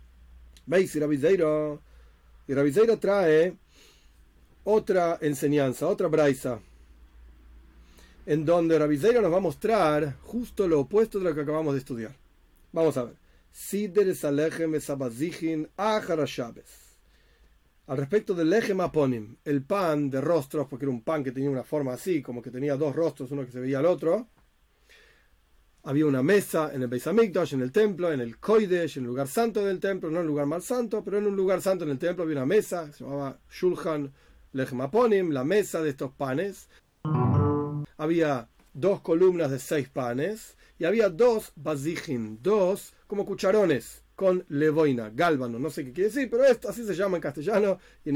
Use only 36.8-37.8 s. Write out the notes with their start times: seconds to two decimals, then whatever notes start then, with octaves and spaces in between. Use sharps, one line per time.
37.05 D#3
37.15 B2
37.24 G2
37.34 D3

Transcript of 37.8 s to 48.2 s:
Había dos columnas de seis panes y había dos bazijin, dos como cucharones con levoina, gálbano, no sé qué quiere decir, pero esto así se llama en castellano y en